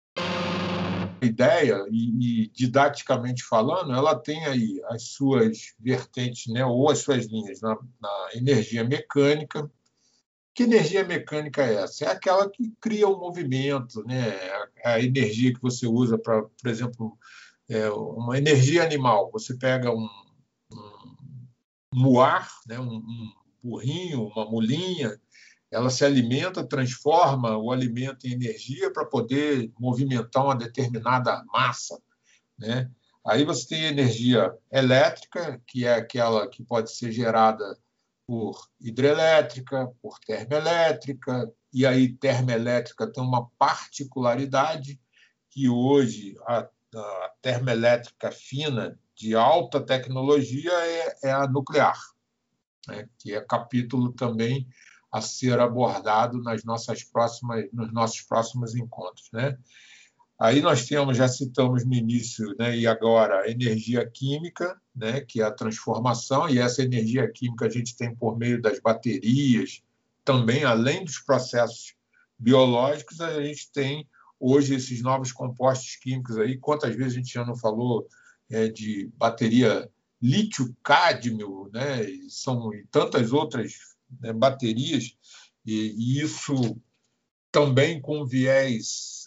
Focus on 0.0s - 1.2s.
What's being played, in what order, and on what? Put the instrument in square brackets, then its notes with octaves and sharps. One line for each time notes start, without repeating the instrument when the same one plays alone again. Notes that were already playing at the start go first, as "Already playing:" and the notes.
[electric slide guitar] G2 F3 F#3 C5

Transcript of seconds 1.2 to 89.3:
ideia, e, e, didaticamente falando, ela tem aí as suas vertentes, né, ou as suas linhas na, na energia mecânica. Que energia mecânica é essa? É aquela que cria o um movimento, né, a, a, energia que você usa para, por exemplo, é, uma energia animal. Você pega um, um muar, né, um, um burrinho, uma mulinha, ela se alimenta, transforma o alimento em energia para poder movimentar uma determinada massa, né? Aí você tem energia elétrica, que é aquela que pode ser gerada por hidrelétrica, por termoelétrica, e aí termoelétrica tem uma particularidade que hoje a, a termoelétrica fina de alta tecnologia é, é a nuclear, né? que é capítulo também a ser abordado nas nossas próximas, nos nossos próximos encontros. Né? Aí nós temos, já citamos no início, né, e agora, a energia química, né, que é a transformação, e essa energia química a gente tem por meio das baterias, também, além dos processos biológicos, a gente tem hoje esses novos compostos químicos aí. Quantas vezes a gente já não falou é, de bateria lítio-cádmio, né, e são e tantas outras né, baterias, e, e, isso também com viés